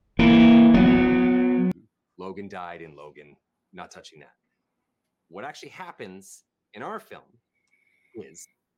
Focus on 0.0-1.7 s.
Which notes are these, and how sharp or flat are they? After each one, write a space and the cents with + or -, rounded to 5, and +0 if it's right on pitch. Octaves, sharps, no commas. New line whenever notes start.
E3 +0 A#3 +0
F#3 -20 B3 +20